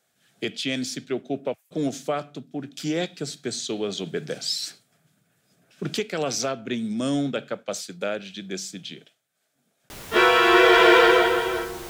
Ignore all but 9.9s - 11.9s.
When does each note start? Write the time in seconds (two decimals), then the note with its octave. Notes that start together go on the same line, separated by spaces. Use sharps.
10.13 F4 F#4 A#4 B4 E5 G5